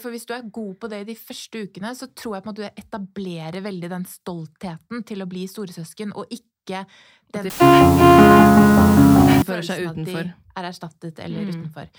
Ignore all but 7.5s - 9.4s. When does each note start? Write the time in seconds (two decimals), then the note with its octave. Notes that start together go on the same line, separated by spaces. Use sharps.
7.60 C#3 F4
7.81 F2
7.99 C#3 F4
8.18 G#3
8.39 G#3
8.57 G#3
8.77 F2
8.97 C#3
9.16 G#1